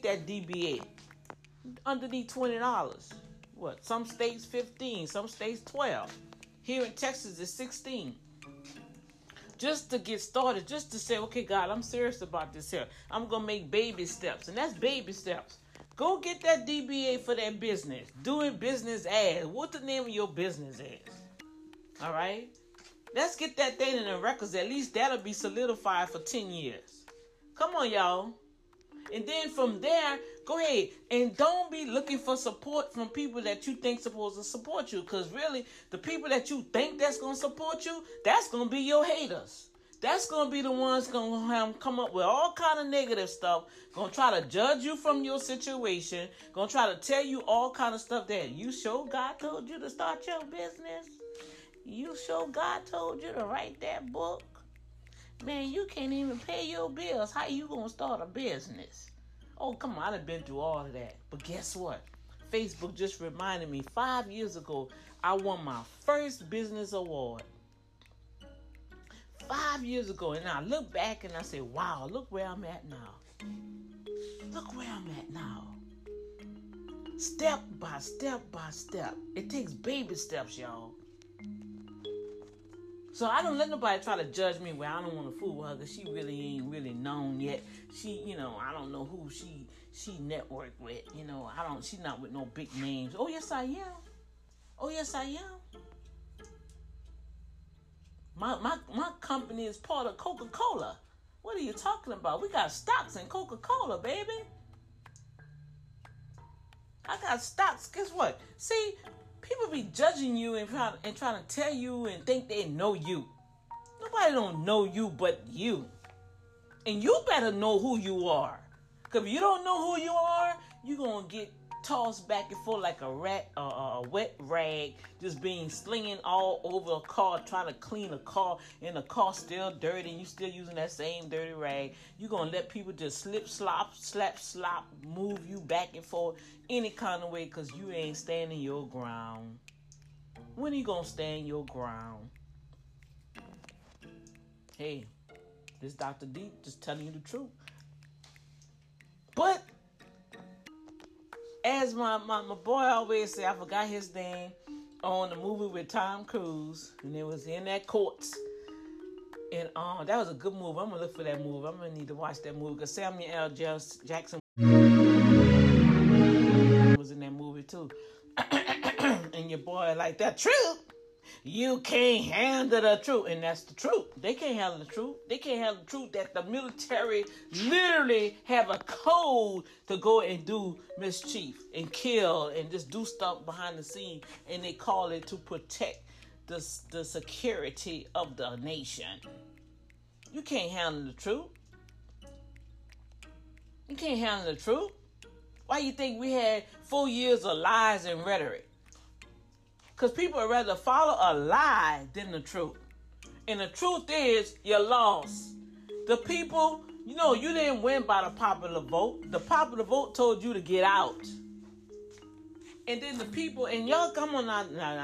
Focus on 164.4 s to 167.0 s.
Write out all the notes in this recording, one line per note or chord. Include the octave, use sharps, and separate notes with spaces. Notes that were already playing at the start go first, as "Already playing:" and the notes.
A#2 A#3 D#4 C#5
A#2 G#3 B3 D#4
E2 C#3 G#3 C#4 B4
D#2 D#3 F#3 A#3
B2 A#3 D#4 G#4
A#2 G#3 C#4